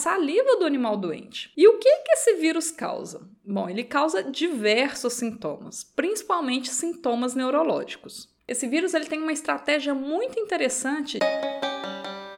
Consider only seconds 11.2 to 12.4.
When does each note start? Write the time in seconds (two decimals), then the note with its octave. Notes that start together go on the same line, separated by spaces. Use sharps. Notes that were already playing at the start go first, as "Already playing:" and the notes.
11.21 C#4 D#5
11.43 C#4
11.62 C#4 G4
11.84 G3
12.04 G3